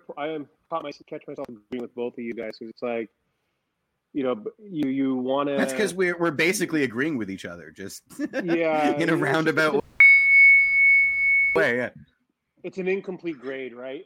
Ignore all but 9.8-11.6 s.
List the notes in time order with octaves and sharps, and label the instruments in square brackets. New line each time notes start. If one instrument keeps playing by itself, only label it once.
[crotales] C#7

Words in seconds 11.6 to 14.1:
way. Yeah. it's an incomplete grade, right?